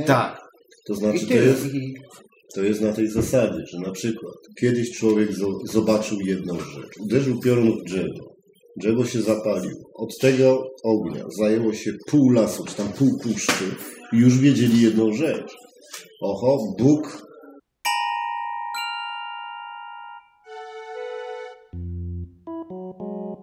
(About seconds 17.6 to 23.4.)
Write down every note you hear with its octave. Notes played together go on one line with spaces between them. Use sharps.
G#5 A#5 B5 A#6 D7
F6 D7 F7
A4 F#5
B4
F2
E4
F#3
F#3 G#3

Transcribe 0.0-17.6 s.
Tak. To znaczy, to jest, to jest na tej zasadzie, że na przykład kiedyś człowiek zo- zobaczył jedną rzecz. Uderzył piorun w drzewo. Drzewo się zapaliło. Od tego ognia zajęło się pół lasu, czy tam pół puszczy i już wiedzieli jedną rzecz. Oho, Bóg